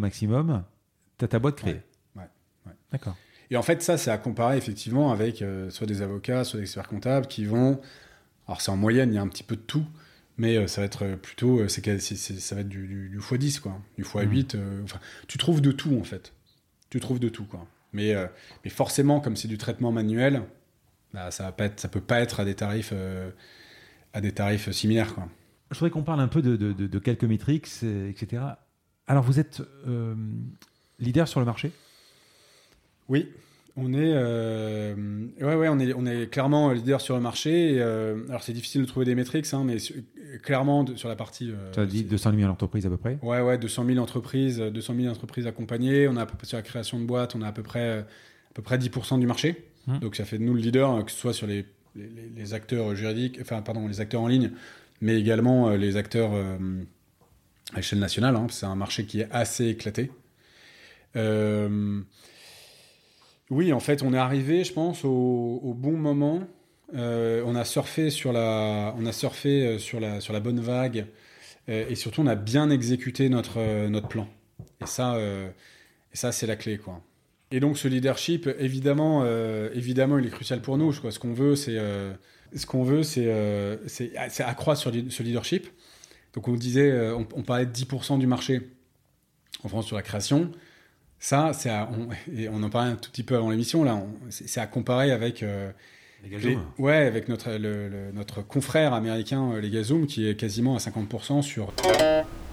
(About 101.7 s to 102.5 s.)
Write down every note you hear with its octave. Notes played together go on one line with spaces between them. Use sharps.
G2
F#3
A2
D3
D#3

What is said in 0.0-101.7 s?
maximum, tu as ta boîte créée. Ouais. ouais, D'accord. Et en fait, ça, c'est à comparer effectivement avec soit des avocats, soit des experts comptables qui vont. Alors, c'est en moyenne, il y a un petit peu de tout, mais ça va être plutôt. C'est, ça va être du, du, x10, quoi. Du x8. Mmh. enfin, tu trouves de tout, en fait. Tu trouves de tout, quoi. Mais, euh, mais forcément, comme c'est du traitement manuel, bah, ça ne ça peut pas être à des tarifs, euh, à des tarifs similaires. Quoi. Je voudrais qu'on parle un peu de, de, de, quelques métriques, etc. Alors, vous êtes euh, leader sur le marché? Oui. On est, euh, ouais, ouais, on est, on est clairement leader sur le marché. euh, alors c'est difficile de trouver des métriques, hein, mais clairement sur la partie. Euh, tu as dit 200 000 entreprises à peu près? Ouais, ouais, 200 000 entreprises, 200 000 entreprises accompagnées. On a à peu près sur la création de boîtes, on a à peu près, à peu près 10% du marché. Hum. Donc ça fait de nous le leader, que ce soit sur les, les, les, acteurs juridiques, enfin pardon, les acteurs en ligne, mais également les acteurs à échelle nationale. Hein, c'est un marché qui est assez éclaté. Euh, oui, en fait, on est arrivé, je pense, au, bon moment. Euh, on a surfé sur la, on a surfé euh, sur la, bonne vague, euh, et surtout, on a bien exécuté notre, notre plan. Et ça, ça, c'est la clé, quoi. Et donc, ce leadership, évidemment, évidemment, il est crucial pour nous. Ce qu'on veut, c'est, ce qu'on veut, c'est, c'est, accroître sur ce leadership. Donc, on disait, on, on parlait de 10% du marché en France sur la création. Ça, c'est on, et on en parlait un tout petit peu avant l'émission là. C'est à comparer avec euh, les, ouais, avec notre le, notre confrère américain euh, LegalZoom qui est quasiment à 50% sur